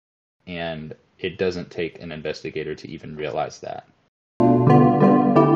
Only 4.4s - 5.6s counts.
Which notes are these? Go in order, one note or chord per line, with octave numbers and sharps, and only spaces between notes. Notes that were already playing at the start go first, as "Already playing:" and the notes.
Already playing: B2 A3 D4 F4
D3 G3 B3 F4
D3 G3 B3 F4
D3 A3 E4 G4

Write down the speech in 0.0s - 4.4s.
And it doesn't take an investigator to even realize that.